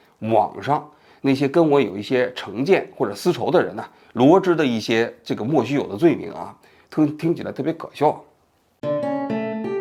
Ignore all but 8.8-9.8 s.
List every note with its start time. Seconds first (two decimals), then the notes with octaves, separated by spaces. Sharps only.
8.83 D3
9.03 C#4
9.30 A3
9.64 G4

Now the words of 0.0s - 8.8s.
网上那些跟我有一些成见或者私仇的人呢罗织的一些这个莫须有的罪名啊，听听起来特别可笑。